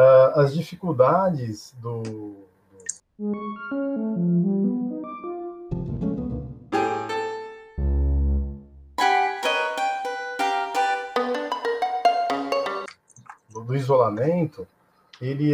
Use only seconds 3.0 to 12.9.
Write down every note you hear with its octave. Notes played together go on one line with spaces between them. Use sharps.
G#3
C#6
F6
C#4
A3
F3
G3
B3
D#4
D6
F4
G#1 C3 F3
G1 D2 A#2
F3 G#3 A3 C#4
C#2 B3
C2 A#2 D3
A2 G4 G#4
A4
C#2
G4 F#5 G#5 B5
A#4 B4 C#5 D#5
G5
B4
G4 F5 A#5
G4 B4 D5
B3
D4
B5
A#4
F#5
F5
C#3
C#5
G3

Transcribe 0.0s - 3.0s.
as dificuldades do,